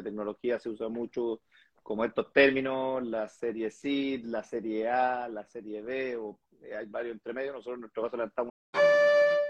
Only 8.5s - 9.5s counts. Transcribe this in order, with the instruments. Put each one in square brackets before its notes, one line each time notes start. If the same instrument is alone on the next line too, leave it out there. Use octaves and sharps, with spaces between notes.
[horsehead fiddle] D5